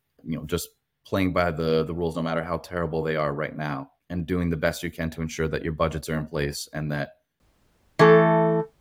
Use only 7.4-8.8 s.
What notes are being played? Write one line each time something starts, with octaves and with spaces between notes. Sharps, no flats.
E3 A3 A4